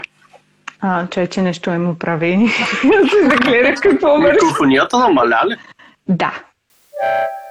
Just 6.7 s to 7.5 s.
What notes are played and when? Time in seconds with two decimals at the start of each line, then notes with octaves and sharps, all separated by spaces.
6.92 D5
6.95 C#5
6.98 G5
7.01 E5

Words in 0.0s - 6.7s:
а, че, че нещо е му прави. Се загледах какво върши. Микрофонията намаля ли? Да.